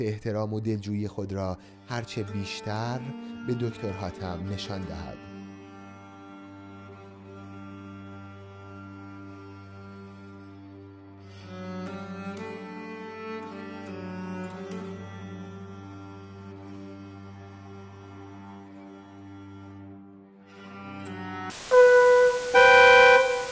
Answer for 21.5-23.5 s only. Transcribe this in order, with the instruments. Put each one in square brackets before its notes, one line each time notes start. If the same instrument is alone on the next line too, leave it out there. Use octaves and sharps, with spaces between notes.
[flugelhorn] B4
[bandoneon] B4 G5 [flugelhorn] C5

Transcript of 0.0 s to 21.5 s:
احترام و دلجویی خود را هرچه بیشتر به دکتر حاتم نشان دهد.